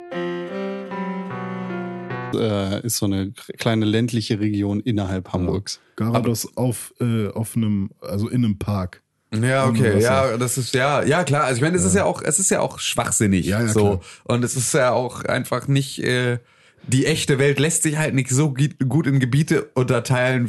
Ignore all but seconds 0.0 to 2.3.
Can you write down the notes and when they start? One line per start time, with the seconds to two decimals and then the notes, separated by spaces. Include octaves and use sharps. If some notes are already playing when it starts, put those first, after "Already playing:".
Already playing: F4
0.11 F3 C4
0.51 G3 C4
0.90 F#3 G3
1.30 B2 F#3
1.70 F4
2.10 B2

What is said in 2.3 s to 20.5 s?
äh, ist so eine kleine ländliche Region innerhalb Hamburgs. Garados auf, äh, auf einem, also in einem Park. Ja, okay, ja, das ist ja, ja klar. Also ich meine, es ist ja auch, es ist ja auch schwachsinnig, Ja, ja, so klar. und es ist ja auch einfach nicht. Äh, die echte Welt lässt sich halt nicht so gut in Gebiete unterteilen